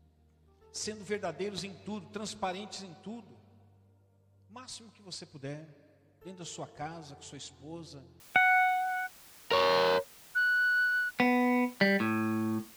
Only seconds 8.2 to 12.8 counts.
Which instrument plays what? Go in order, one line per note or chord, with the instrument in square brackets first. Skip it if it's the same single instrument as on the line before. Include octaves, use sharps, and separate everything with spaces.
[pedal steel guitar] F#5
[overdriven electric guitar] A#4 C#5
[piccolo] F#6
[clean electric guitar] B3
G3
A2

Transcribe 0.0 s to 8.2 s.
sendo verdadeiros em tudo, transparentes em tudo, o máximo que você puder, dentro da sua casa, com sua esposa,